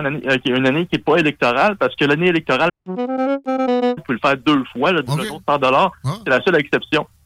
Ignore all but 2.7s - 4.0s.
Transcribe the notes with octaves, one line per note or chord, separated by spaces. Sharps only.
F#3
B3
C4
C4
C#4
C4
C4
B3
B3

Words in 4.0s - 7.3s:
vous pouvez le faire deux fois, le, le don de 100 dollars, c'est la seule exception.